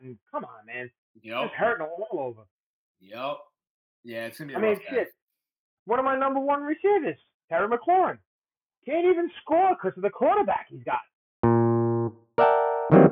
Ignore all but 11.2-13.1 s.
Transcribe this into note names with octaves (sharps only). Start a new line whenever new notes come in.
A#2
A#4 D5 E5 F#5 G5 A5
D#3 E3 F#3 G3 A#3 C4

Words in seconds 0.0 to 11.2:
And come on, man, yep. it's hurting all over. Yep. Yeah, it's gonna be. I mean, shit. One of my number one receivers, Terry McLaurin, can't even score because of the quarterback he's got.